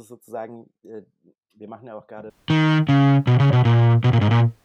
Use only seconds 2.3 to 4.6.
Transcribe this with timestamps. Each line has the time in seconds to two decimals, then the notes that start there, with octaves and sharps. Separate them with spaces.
2.50 D#3
2.89 C#3
3.27 B2
3.40 C#3
3.53 B2
3.65 A#2
4.04 B2
4.13 A#2
4.21 G#2
4.31 A#2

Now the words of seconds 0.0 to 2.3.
es sozusagen, äh, wir machen ja auch gerade